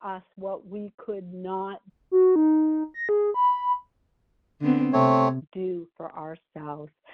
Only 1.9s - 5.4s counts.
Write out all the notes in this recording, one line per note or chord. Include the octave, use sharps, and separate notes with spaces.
F#4
D#4
A#6
G#4
B5
D3 B3 C4
C3 A3 C4 C#5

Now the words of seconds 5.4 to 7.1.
do for ourselves.